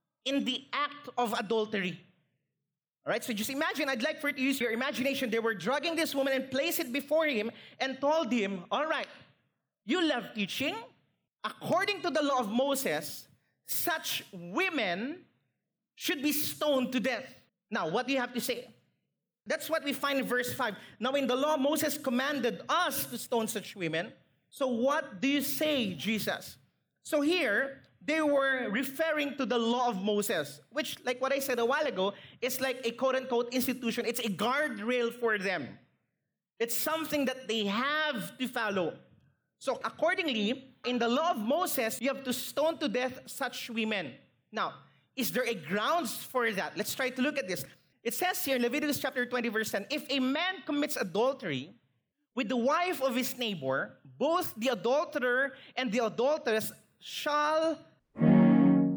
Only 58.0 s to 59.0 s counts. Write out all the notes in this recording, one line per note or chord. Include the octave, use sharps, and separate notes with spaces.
D#3 F#3 A#3 C#4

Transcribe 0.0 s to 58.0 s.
in the act of adultery. All right, so just imagine, I'd like for you to use your imagination. They were drugging this woman and placed it before him and told him, All right, you love teaching. According to the law of Moses, such women should be stoned to death. Now, what do you have to say? That's what we find in verse 5. Now, in the law, Moses commanded us to stone such women. So, what do you say, Jesus? So, here, they were referring to the law of Moses, which, like what I said a while ago, is like a quote unquote institution. It's a guardrail for them, it's something that they have to follow. So, accordingly, in the law of Moses, you have to stone to death such women. Now, is there a grounds for that? Let's try to look at this. It says here in Leviticus chapter 20, verse 10 if a man commits adultery with the wife of his neighbor, both the adulterer and the adulteress shall